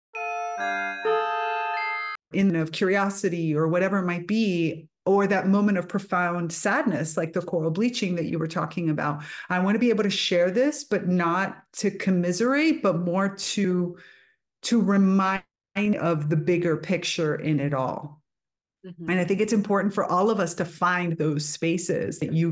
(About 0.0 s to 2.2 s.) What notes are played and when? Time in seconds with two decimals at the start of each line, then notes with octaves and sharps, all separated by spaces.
0.15 A4 F5 D#7
0.58 G3 D4 F5 G6 G#6
1.05 G#4 A4 F5 A5 D#6 E6
1.74 A6 C7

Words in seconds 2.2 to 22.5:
in of curiosity or whatever it might be or that moment of profound sadness, like the coral bleaching that you were talking about. I want to be able to share this, but not to commiserate, but more to to remind of the bigger picture in it all. Mm-hmm. And I think it's important for all of us to find those spaces that you